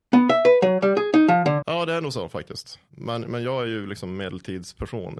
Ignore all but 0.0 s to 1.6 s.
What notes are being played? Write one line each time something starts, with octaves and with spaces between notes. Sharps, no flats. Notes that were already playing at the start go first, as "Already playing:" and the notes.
B3
E5
B4
F#3
G3
G#4
D#4
F3
D3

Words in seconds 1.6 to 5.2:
Ja, det är nog så faktiskt. Men, men jag är ju liksom medeltidsperson.